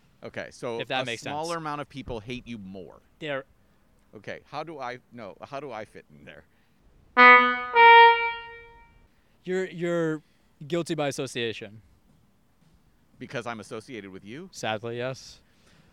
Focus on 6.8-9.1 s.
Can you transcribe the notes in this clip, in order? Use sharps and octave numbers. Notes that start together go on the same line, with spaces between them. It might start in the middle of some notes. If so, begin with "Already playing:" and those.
B3
A#4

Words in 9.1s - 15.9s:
you're you're guilty by association. Because I'm associated with you. Sadly, yes.